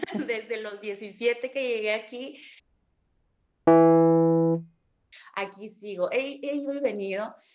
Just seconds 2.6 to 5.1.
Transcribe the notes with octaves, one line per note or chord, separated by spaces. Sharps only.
E3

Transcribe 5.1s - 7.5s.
aquí sigo. He, ido y venido.